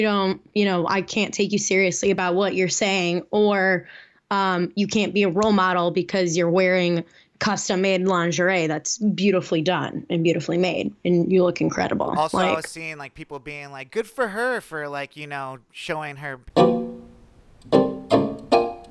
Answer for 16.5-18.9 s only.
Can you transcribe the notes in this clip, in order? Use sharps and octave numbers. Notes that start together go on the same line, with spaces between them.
D#3 F3 A#3 F#4 G4 B4
D#3 G3 C4 A4
C#2 A3 D#4 E5 C6
D4 F4 A#4 E5 G5 G#5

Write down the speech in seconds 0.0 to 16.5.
don't, you know, I can't take you seriously about what you're saying or um, you can't be a role model because you're wearing custom made lingerie that's beautifully done and beautifully made and you look incredible Also, I was seeing like people being like, "Good for her for like you know showing her